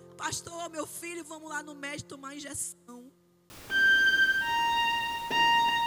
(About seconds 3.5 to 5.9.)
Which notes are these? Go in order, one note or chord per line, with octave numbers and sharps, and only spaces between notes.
G6
A#5
A#5